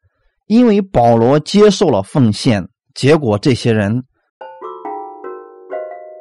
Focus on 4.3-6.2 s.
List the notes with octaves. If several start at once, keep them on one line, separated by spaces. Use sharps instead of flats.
C5 G#5 A5
F4 F#4 A4 D6 E6
D#4 F4 G#4 F5 G5 A#5
F#4 A#4 C#5
F#4 G4 B4 C5 D#5 F5
F5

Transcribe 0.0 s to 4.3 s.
因为保罗接受了奉献，结果这些人